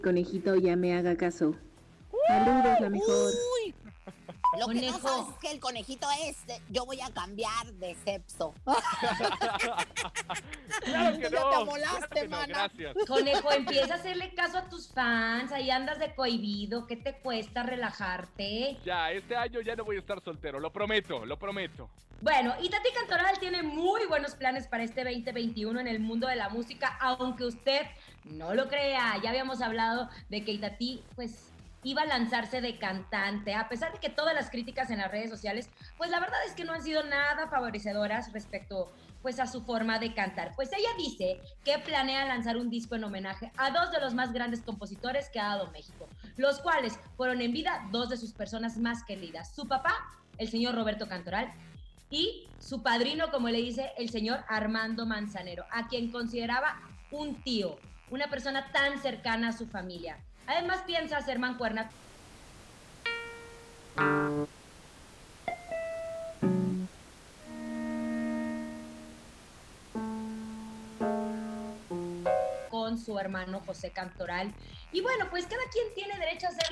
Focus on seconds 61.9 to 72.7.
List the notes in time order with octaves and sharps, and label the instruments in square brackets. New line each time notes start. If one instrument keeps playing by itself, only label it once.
[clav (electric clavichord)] A#4
[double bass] D3 [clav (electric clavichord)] D#3 G3
[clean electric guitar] F5
E5
[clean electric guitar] C3 G#3 D4 [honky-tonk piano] F#3
[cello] A#3 D#4
[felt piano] A3
A3 G#4 D#5 F5
F3
C5 C#5 D#5 F#5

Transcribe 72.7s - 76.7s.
con su hermano José Cantoral. Y bueno, pues cada quien tiene derecho a hacer